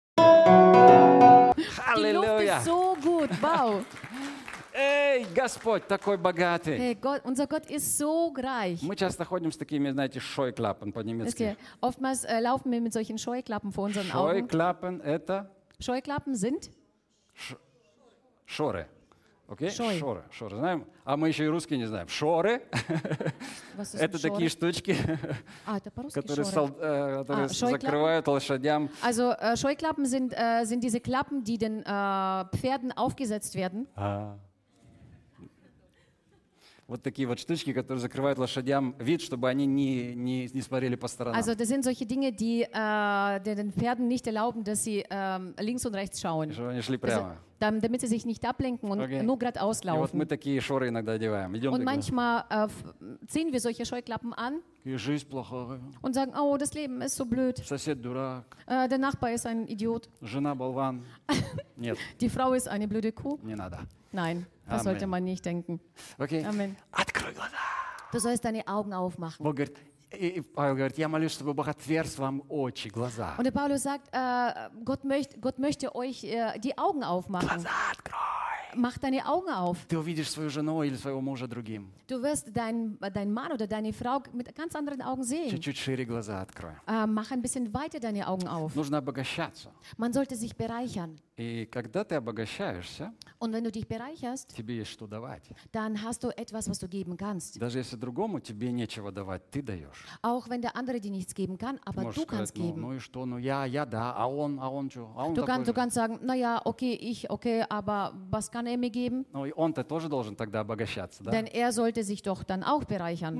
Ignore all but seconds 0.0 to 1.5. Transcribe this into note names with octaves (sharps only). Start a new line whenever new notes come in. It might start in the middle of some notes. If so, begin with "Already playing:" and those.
E4
F#3
B3
C#3
B3